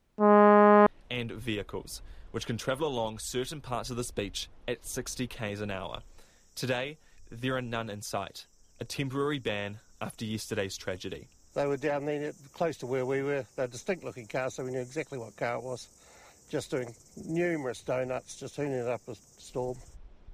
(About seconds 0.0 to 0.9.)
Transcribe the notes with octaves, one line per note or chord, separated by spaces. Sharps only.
G#3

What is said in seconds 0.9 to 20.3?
and vehicles, which can travel along certain parts of this beach at 60 k's an hour. Today, there are none in sight, a temporary ban after yesterday's tragedy. They were down there close to where we were. They're distinct looking cars, so we knew exactly what car it was. Just doing numerous donuts, just hooning it up a storm.